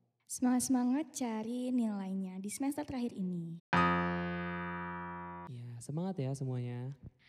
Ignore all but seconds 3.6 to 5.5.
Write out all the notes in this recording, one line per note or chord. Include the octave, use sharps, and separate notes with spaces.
F2 D#6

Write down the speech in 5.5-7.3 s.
Iya semangat ya semuanya.